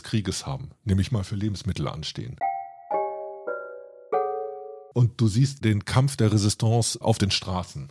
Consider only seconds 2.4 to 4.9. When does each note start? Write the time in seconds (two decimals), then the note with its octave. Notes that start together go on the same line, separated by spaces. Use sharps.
2.41 F5 G5
2.91 G4 C#5 D#5 G#5
3.47 F#4 B4 C#5 D5
4.12 G#4 A4 C#5 F#5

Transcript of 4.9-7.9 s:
Und du siehst den Kampf der Resistance auf den Straßen.